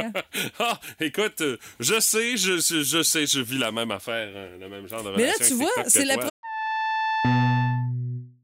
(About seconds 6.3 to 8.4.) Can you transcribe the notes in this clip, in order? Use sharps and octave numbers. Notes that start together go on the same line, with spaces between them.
A5
B2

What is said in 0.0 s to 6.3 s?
hein. Ah, écoute, euh, je sais, je, je, je sais, je vis la même affaire, euh, le même genre de Mais là, tu avec vois, c'est la toi, là.